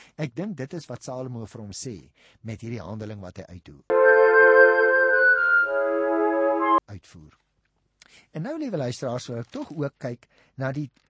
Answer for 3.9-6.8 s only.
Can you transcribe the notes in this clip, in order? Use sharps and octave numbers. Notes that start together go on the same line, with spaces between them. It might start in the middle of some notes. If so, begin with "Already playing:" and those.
Already playing: F4 A4 C5
G6
F#6
F6
E4 G#4 C#5
C6